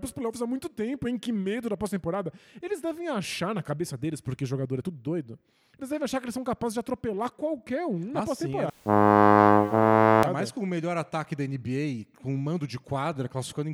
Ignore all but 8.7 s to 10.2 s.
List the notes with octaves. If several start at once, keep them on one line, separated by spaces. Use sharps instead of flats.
G#2
A2